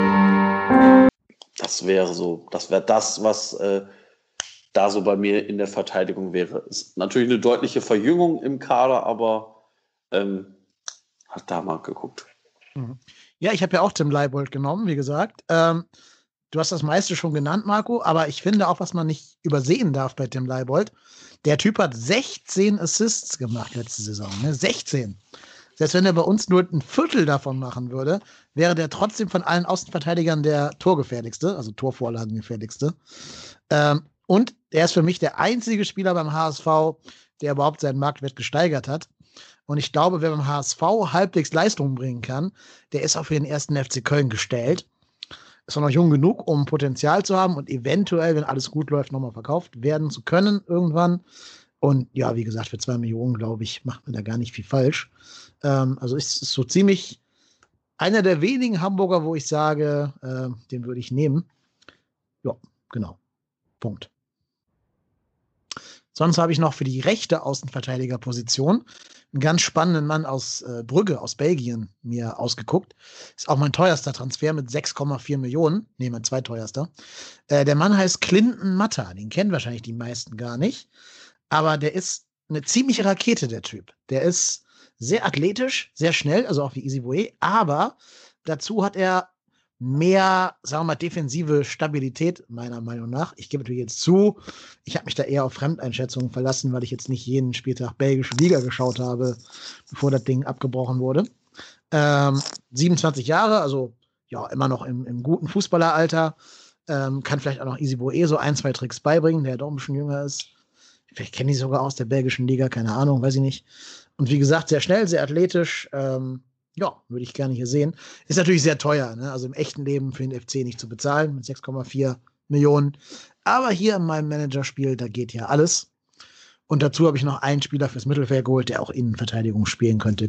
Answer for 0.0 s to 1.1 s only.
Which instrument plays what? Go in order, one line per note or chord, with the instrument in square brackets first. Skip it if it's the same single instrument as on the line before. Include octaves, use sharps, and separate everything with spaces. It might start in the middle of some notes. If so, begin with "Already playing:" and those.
Already playing: [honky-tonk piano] G2 A#4 [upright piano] G3
[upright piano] C4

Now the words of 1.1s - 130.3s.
Das wäre so, das wäre das, was äh, da so bei mir in der Verteidigung wäre. Ist natürlich eine deutliche Verjüngung im Kader, aber ähm, hat da mal geguckt. Mhm. Ja, ich habe ja auch Tim Leibold genommen, wie gesagt. Ähm, du hast das meiste schon genannt, Marco, aber ich finde auch, was man nicht übersehen darf bei Tim Leibold, der Typ hat 16 Assists gemacht letzte Saison. Ne? 16. Selbst wenn er bei uns nur ein Viertel davon machen würde, wäre der trotzdem von allen Außenverteidigern der Torgefährlichste, also Torvorlagengefährlichste. Ähm, und er ist für mich der einzige Spieler beim HSV, der überhaupt seinen Marktwert gesteigert hat. Und ich glaube, wer beim HSV halbwegs Leistung bringen kann, der ist auch für den ersten FC Köln gestellt. Ist auch noch jung genug, um Potenzial zu haben und eventuell, wenn alles gut läuft, nochmal verkauft werden zu können irgendwann. Und ja, wie gesagt, für zwei Millionen, glaube ich, macht man da gar nicht viel falsch. Ähm, also ist es so ziemlich einer der wenigen Hamburger, wo ich sage, äh, den würde ich nehmen. Ja, genau. Punkt. Sonst habe ich noch für die rechte Außenverteidigerposition einen ganz spannenden Mann aus äh, Brügge, aus Belgien, mir ausgeguckt. Ist auch mein teuerster Transfer mit 6,4 Millionen. Nee, mein zweiteuerster. Äh, der Mann heißt Clinton Matta. Den kennen wahrscheinlich die meisten gar nicht. Aber der ist eine ziemliche Rakete, der Typ. Der ist sehr athletisch, sehr schnell, also auch wie Easy Boy, aber dazu hat er mehr, sagen wir mal, defensive Stabilität, meiner Meinung nach. Ich gebe natürlich jetzt zu, ich habe mich da eher auf Fremdeinschätzungen verlassen, weil ich jetzt nicht jeden Spieltag belgische Liga geschaut habe, bevor das Ding abgebrochen wurde. Ähm, 27 Jahre, also ja, immer noch im, im guten Fußballeralter. Ähm, kann vielleicht auch noch Easy Boe so ein, zwei Tricks beibringen, der doch ein bisschen jünger ist. Vielleicht kenne ich sogar aus der belgischen Liga, keine Ahnung, weiß ich nicht. Und wie gesagt, sehr schnell, sehr athletisch. Ähm, ja, würde ich gerne hier sehen. Ist natürlich sehr teuer, ne? also im echten Leben für den FC nicht zu bezahlen mit 6,4 Millionen. Aber hier in meinem Managerspiel, da geht ja alles. Und dazu habe ich noch einen Spieler fürs Mittelfeld geholt, der auch Innenverteidigung spielen könnte,